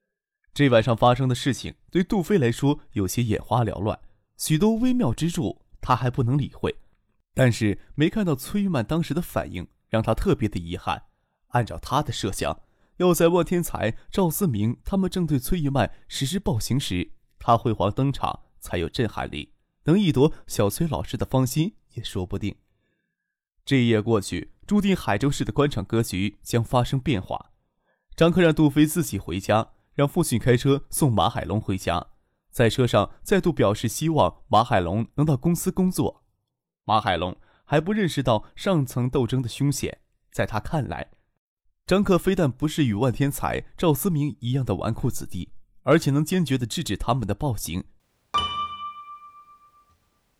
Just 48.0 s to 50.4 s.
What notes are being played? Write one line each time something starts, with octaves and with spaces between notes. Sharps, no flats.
D6 F#7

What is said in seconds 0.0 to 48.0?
这晚上发生的事情对杜飞来说有些眼花缭乱，许多微妙之处他还不能理会，但是没看到崔玉曼当时的反应，让他特别的遗憾。按照他的设想。要在万天才、赵思明他们正对崔玉曼实施暴行时，他辉煌登场才有震撼力，能一夺小崔老师的芳心也说不定。这一夜过去，注定海州市的官场格局将发生变化。张克让杜飞自己回家，让父亲开车送马海龙回家，在车上再度表示希望马海龙能到公司工作。马海龙还不认识到上层斗争的凶险，在他看来。张克非但不是与万天才、赵思明一样的纨绔子弟，而且能坚决地制止他们的暴行，